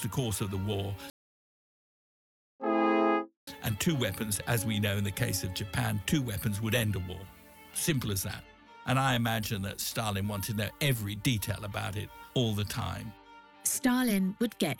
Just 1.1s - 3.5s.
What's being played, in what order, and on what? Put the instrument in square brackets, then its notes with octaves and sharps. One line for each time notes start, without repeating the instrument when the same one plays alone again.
[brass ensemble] A3 C4 E4 G#4